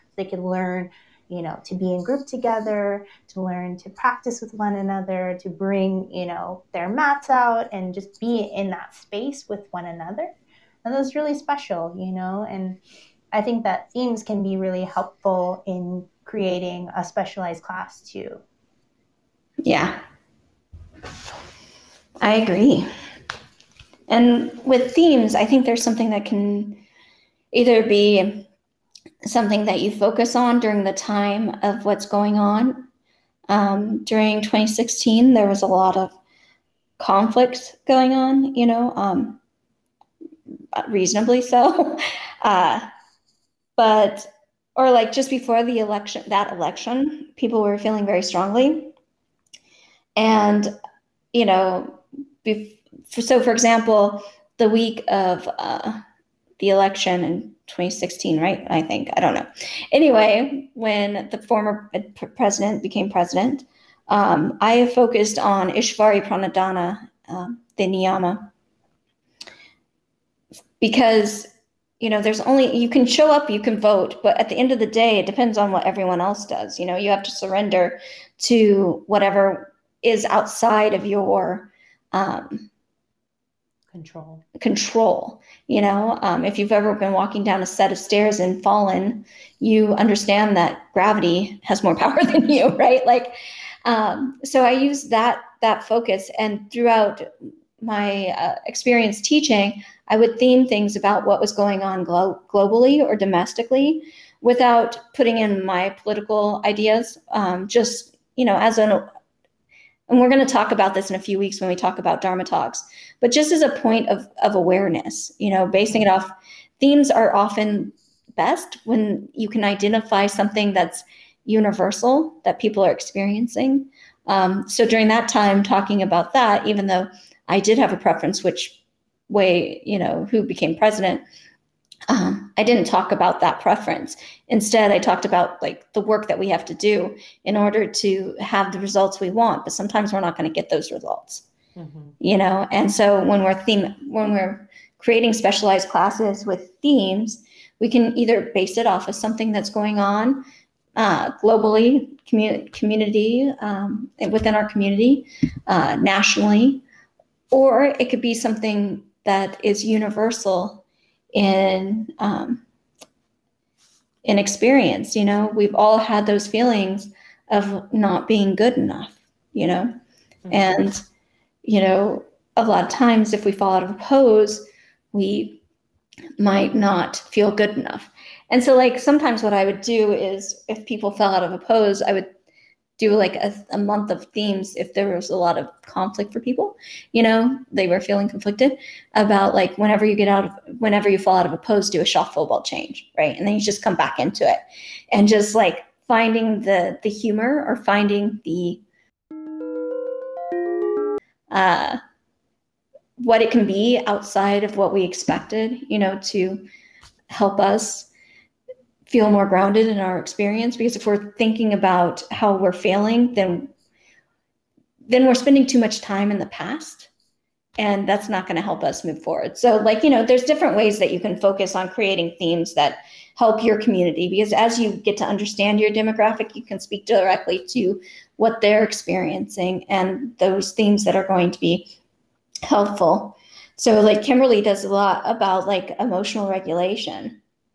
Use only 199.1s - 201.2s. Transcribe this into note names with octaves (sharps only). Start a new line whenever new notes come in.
D#4
D#4
B4
B4
C5
C5
C5
F5
F4
G#4
G#4
D4